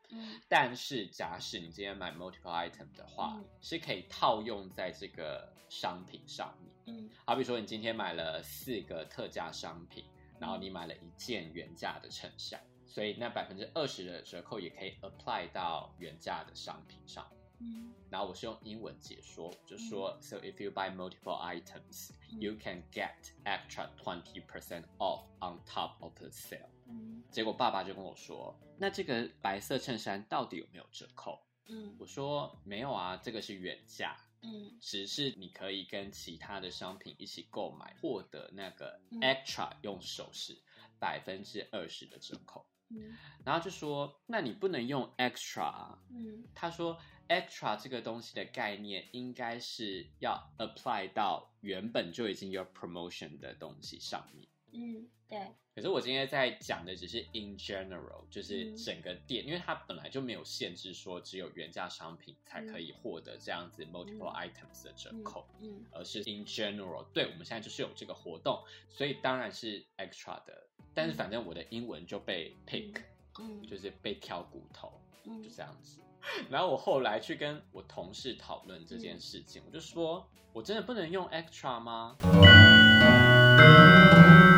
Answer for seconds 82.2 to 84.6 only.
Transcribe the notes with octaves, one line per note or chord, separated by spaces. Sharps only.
F#2
G2
A2 F#6 B6 F#7
B2
D#3 E6 G6 C7
F#3
G3
E3
F#3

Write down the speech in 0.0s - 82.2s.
嗯，但是假使你今天买 multiple item 的话，嗯，是可以套用在这个商品上面。嗯，好比说你今天买了四个特价商品，然后你买了一件原价的衬衫，所以那百分之二十的折扣也可以 apply 到原价的商品上。嗯，然后我是用英文解说，就说、嗯、So if you buy multiple items,、嗯、you can get extra twenty percent off on top of the sale。嗯，结果爸爸就跟我说，那这个白色衬衫到底有没有折扣？嗯，我说没有啊，这个是原价。嗯，只是你可以跟其他的商品一起购买，获得那个 extra 用手势 百分之二十的折扣。嗯，然后就说，那你不能用 extra。嗯，他说 extra 这个东西的概念应该是要 apply 到原本就已经有 promotion 的东西上面。嗯，对。可是我今天在讲的只是 in general，就是整个店，嗯、因为它本来就没有限制说只有原价商品才可以获得这样子 multiple items 的折扣，嗯，嗯，而是 in general，对，我们现在就是有这个活动，所以当然是 extra 的。但是反正我的英文就被 pick，嗯，就是被挑骨头，嗯，就这样子。然后我后来去跟我同事讨论这件事情，嗯、我就说，我真的不能用 extra 吗？